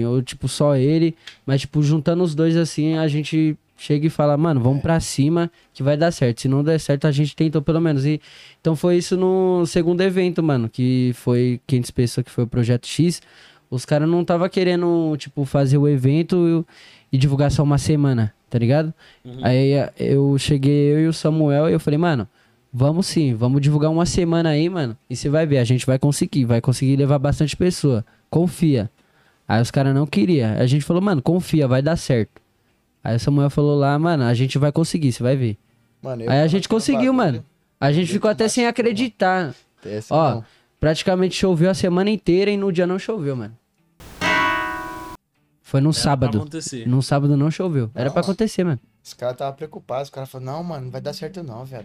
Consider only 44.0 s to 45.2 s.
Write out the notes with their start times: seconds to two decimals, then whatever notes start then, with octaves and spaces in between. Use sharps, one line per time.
44.21 D#4 E4 F#4